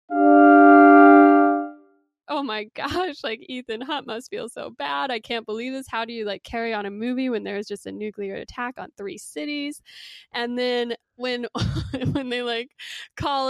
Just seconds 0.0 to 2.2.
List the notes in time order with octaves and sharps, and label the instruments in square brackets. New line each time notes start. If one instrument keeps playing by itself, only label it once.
[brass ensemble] D4 G4 F5